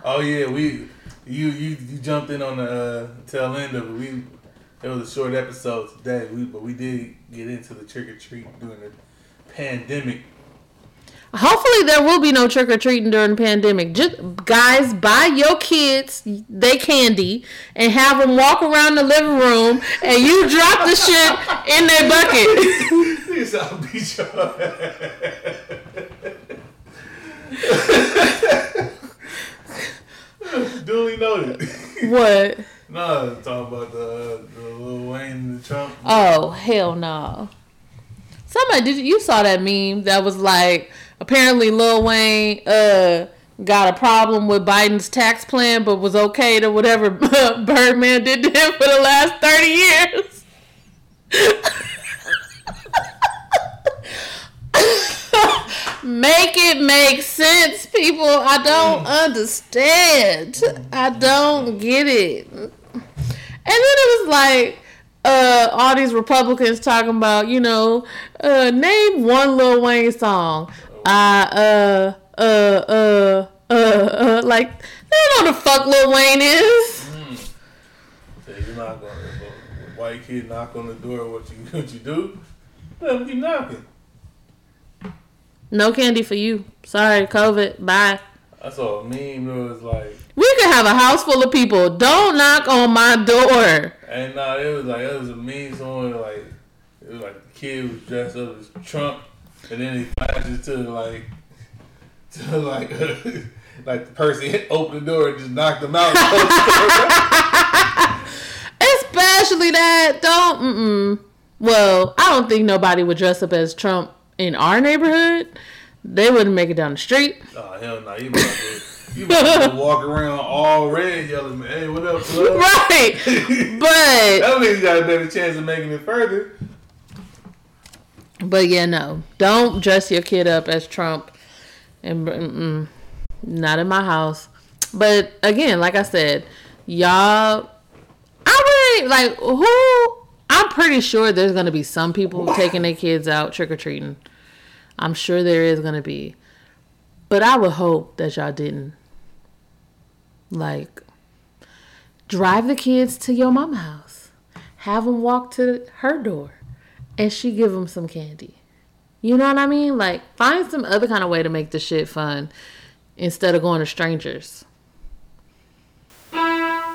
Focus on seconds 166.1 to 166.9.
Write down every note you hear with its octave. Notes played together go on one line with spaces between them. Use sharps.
E4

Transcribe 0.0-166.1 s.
Oh yeah, we you you you jumped in on the uh, tail end of it. We it was a short episode today, we, but we did get into the trick or treat during the pandemic. Hopefully there will be no trick or treating during the pandemic. Just guys, buy your kids they candy and have them walk around the living room, and you drop the shit in their bucket. I'll beat your Duly noted. what? no, talking about the the Lil Wayne and the Trump. Oh hell no! Somebody did you, saw that meme that was like apparently Lil Wayne uh got a problem with Biden's tax plan, but was okay to whatever Birdman did to him for the last thirty years. Make it make sense, people. I don't understand. I don't get it. And then it was like uh, all these Republicans talking about, you know, uh, name one Lil Wayne song. I uh uh uh uh uh like they don't know the fuck Lil Wayne is. Say you're not gonna white kid knock on the door. What you what you do? Let him keep knocking. No candy for you. Sorry, COVID. Bye. I saw a meme that was like, We could have a house full of people. Don't knock on my door. and nah, it was like it was a meme somewhere like it was like the kid was dressed up as Trump, and then he flashes to like to like like the person hit open the door and just knocked them out. Especially that. Don't. Mm-mm. Well, I don't think nobody would dress up as Trump in our neighborhood. They wouldn't make it down the street. oh hell no, you about to you walk around all red yelling, "Hey, what up, blood?" Right. But That means you got a better chance of making it further. but yeah, no. Don't dress your kid up as Trump. And mm-mm, not in my house. But again, like I said, y'all I really like who I'm pretty sure there's gonna be some people taking their kids out trick or treating. I'm sure there is gonna be. But I would hope that y'all didn't. Like drive the kids to your mama house. Have them walk to her door and she give them some candy. You know what I mean? Like find some other kind of way to make the shit fun instead of going to strangers.